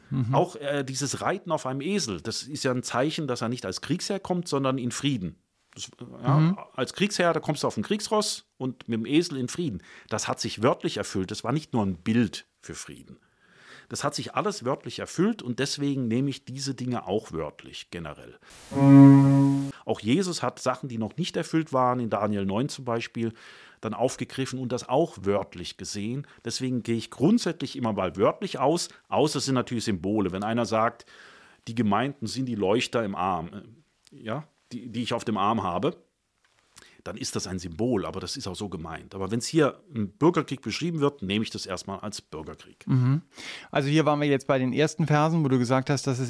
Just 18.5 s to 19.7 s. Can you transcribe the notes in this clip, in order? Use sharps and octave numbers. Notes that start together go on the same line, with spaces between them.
C#3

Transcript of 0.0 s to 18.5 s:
Mhm. Auch äh, dieses Reiten auf einem Esel, das ist ja ein Zeichen, dass er nicht als Kriegsherr kommt, sondern in Frieden. Das, ja, mhm. Als Kriegsherr, da kommst du auf ein Kriegsross und mit dem Esel in Frieden. Das hat sich wörtlich erfüllt. Das war nicht nur ein Bild für Frieden. Das hat sich alles wörtlich erfüllt und deswegen nehme ich diese Dinge auch wörtlich generell.